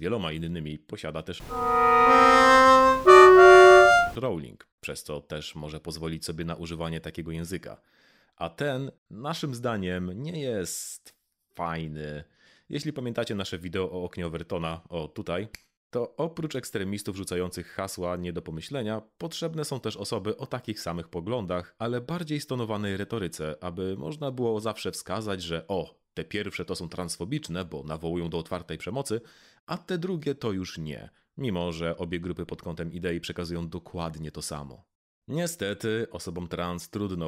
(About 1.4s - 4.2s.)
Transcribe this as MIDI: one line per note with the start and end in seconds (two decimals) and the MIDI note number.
1.51 2.64 59
1.51 2.64 70
1.51 2.64 87
2.03 3.01 60
2.03 3.01 72
3.07 3.26 62
3.07 3.83 66
3.07 3.27 74
3.07 3.26 75
3.37 3.93 74
3.37 4.04 77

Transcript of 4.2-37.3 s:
Rowling, przez co też może pozwolić sobie na używanie takiego języka. A ten, naszym zdaniem, nie jest fajny. Jeśli pamiętacie nasze wideo o oknie Overtona, o tutaj, to oprócz ekstremistów rzucających hasła nie do pomyślenia, potrzebne są też osoby o takich samych poglądach, ale bardziej stonowanej retoryce, aby można było zawsze wskazać, że o, te pierwsze to są transfobiczne, bo nawołują do otwartej przemocy, a te drugie to już nie, mimo że obie grupy pod kątem idei przekazują dokładnie to samo. Niestety, osobom trans trudno